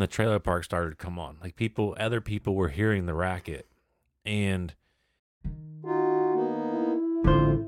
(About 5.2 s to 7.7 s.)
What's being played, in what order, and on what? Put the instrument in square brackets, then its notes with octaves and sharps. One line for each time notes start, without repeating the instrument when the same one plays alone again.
[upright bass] D#3
[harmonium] D#4 F4 [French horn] F#4
[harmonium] A#3 B3 D#4
[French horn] E4
[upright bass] A1 G#2 [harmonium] F2 F4 [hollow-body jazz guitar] D3 C5